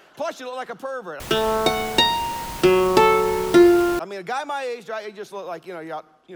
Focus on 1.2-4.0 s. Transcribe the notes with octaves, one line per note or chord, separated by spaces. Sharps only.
A3
F#5
A#5
F#3
A4
F4